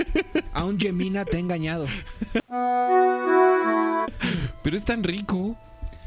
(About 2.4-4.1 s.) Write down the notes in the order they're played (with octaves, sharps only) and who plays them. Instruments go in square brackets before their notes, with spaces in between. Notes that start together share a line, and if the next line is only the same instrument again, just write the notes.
[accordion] B3
F#4
E4
A3